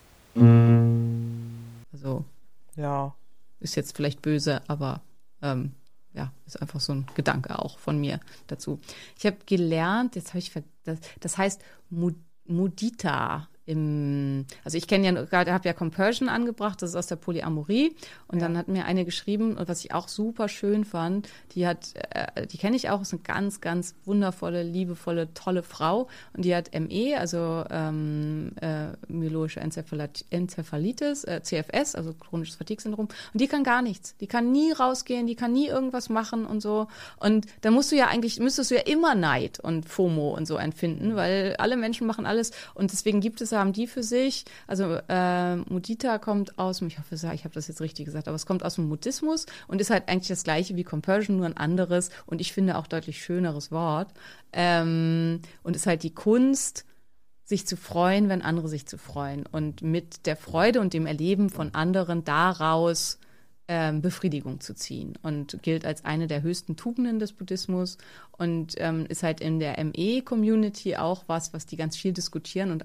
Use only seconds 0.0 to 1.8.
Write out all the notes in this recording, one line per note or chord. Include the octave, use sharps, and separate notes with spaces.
A#2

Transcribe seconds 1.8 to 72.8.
Also Ja. ist jetzt vielleicht böse, aber ähm, ja, ist einfach so ein Gedanke auch von mir dazu. Ich habe gelernt, jetzt habe ich das, das heißt Mu- Mudita im, also ich kenne ja gerade, habe ja Compersion angebracht, das ist aus der Polyamorie. Und dann hat mir eine geschrieben, und was ich auch super schön fand, die hat, äh, die kenne ich auch, ist eine ganz, ganz wundervolle, liebevolle, tolle Frau. Und die hat ME, also ähm, äh, myeloische Enzephalit Enzephalitis, äh, CFS, also chronisches Fatigue-Syndrom. Und die kann gar nichts. Die kann nie rausgehen, die kann nie irgendwas machen und so. Und da musst du ja eigentlich, müsstest du ja immer Neid und FOMO und so empfinden, weil alle Menschen machen alles. Und deswegen gibt es haben die für sich, also äh, Mudita kommt aus, ich hoffe, ich habe das jetzt richtig gesagt, aber es kommt aus dem Mutismus und ist halt eigentlich das gleiche wie Compersion, nur ein anderes und ich finde auch deutlich schöneres Wort. Ähm, und ist halt die Kunst, sich zu freuen, wenn andere sich zu freuen und mit der Freude und dem Erleben von anderen daraus ähm, Befriedigung zu ziehen und gilt als eine der höchsten Tugenden des Buddhismus und ähm, ist halt in der ME-Community auch was, was die ganz viel diskutieren und